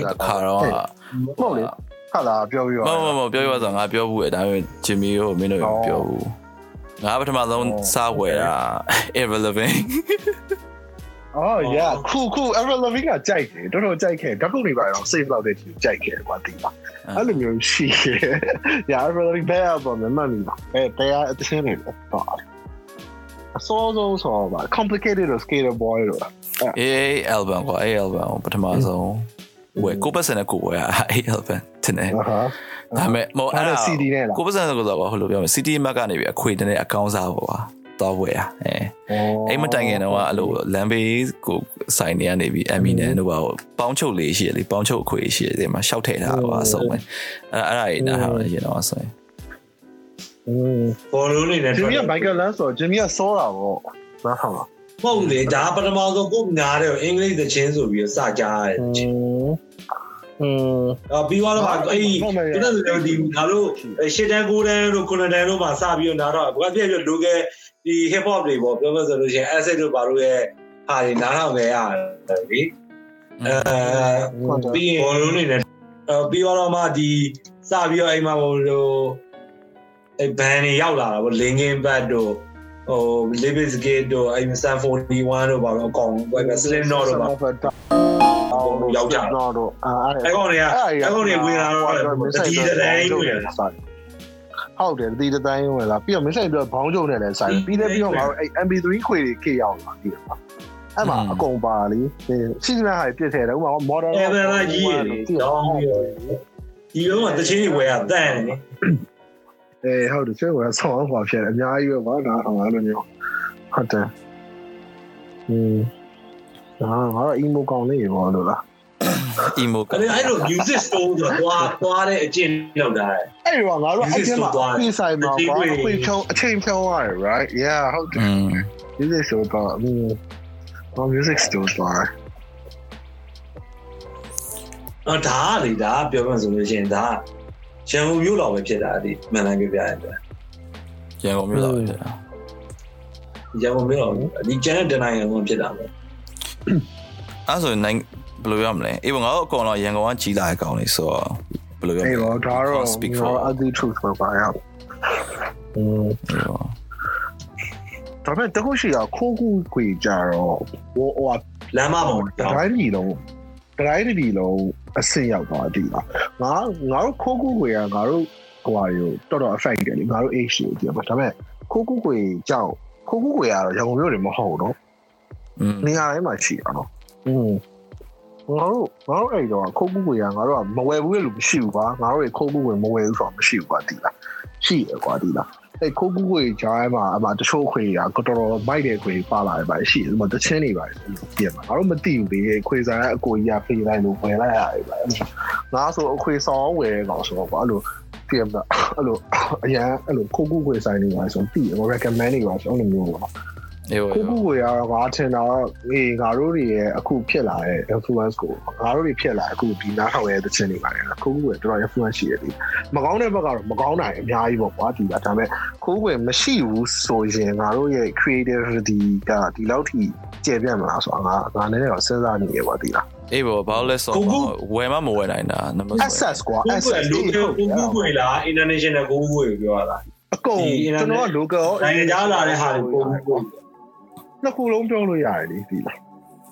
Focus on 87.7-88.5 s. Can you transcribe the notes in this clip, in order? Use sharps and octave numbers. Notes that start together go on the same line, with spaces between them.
A#2 F3 D4 E5 D#6
A#3 E4 F4 G#5